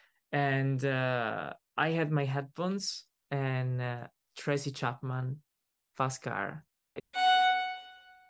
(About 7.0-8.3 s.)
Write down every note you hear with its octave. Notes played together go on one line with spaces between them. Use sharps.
F#5